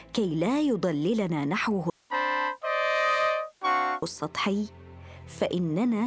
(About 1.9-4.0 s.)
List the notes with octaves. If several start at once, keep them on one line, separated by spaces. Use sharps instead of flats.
C4 D4 C5 A5 B5
C5 D5 D#5
C4 D4 F#4 F5 C#6